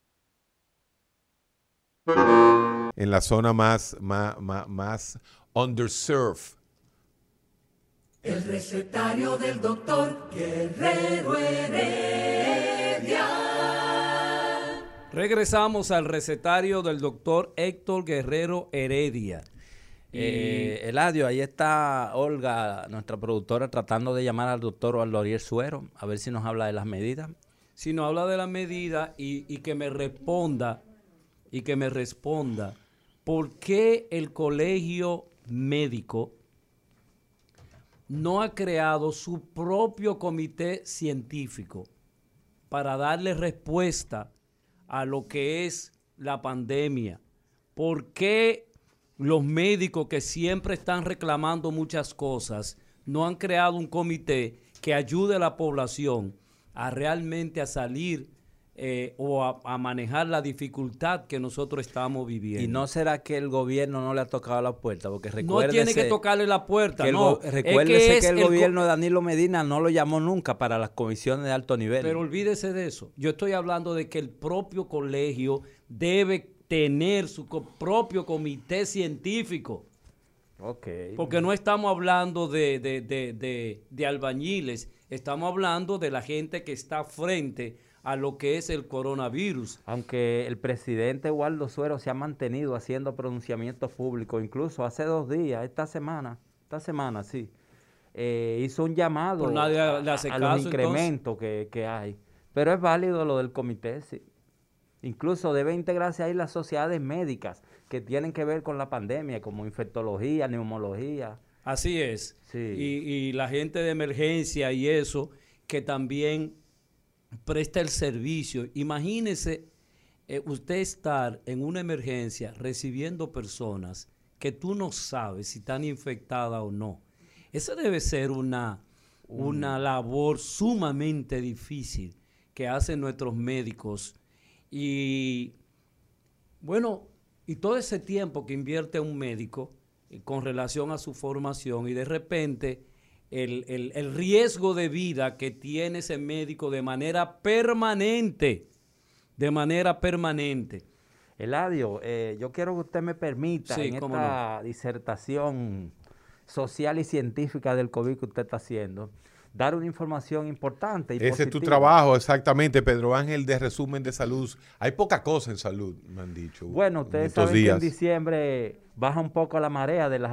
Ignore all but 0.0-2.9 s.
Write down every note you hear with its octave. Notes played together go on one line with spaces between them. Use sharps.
E3
F#2
A#2